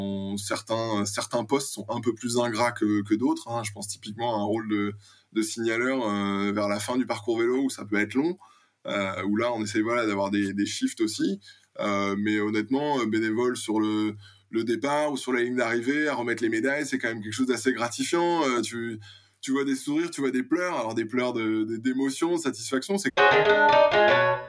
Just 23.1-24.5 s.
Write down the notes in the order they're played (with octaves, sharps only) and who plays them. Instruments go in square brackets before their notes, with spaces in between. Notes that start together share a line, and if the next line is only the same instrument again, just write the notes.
[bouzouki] F#4 G#4 C5 C#5
D3 D#3 G#4
G#3 D4
D#4 D5
G#3 F4
B2 B4 C#5 A5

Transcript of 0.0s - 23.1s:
certains, certains postes sont un peu plus ingrats que, d'autres. Hein. Je pense typiquement à un rôle de, de signaleur euh, vers la fin du parcours vélo où ça peut être long, euh, où là, on essaie voilà d'avoir des, des shifts aussi. Euh, mais honnêtement, bénévole sur le, le départ ou sur la ligne d'arrivée, à remettre les médailles, c'est quand même quelque chose d'assez gratifiant. Tu tu vois des sourires, tu vois des pleurs, alors des pleurs d'émotion, de satisfaction, c'est